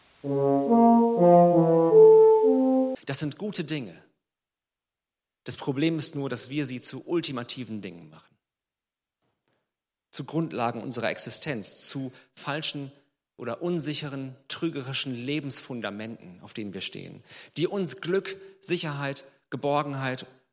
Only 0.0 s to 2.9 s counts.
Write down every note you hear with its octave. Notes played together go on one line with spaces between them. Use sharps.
C#3
A#3
F3
E3
A4
C4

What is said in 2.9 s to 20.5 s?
Das sind gute Dinge. Das Problem ist nur, dass wir sie zu ultimativen Dingen machen. Zu Grundlagen unserer Existenz, zu falschen oder unsicheren, trügerischen Lebensfundamenten, auf denen wir stehen, die uns Glück, Sicherheit, Geborgenheit